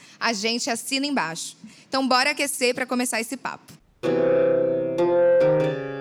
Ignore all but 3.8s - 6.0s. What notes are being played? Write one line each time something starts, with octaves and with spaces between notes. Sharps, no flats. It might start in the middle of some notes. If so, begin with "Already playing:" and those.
C3 E3 F#3 B3
F3
D#3 G4
C#3 D5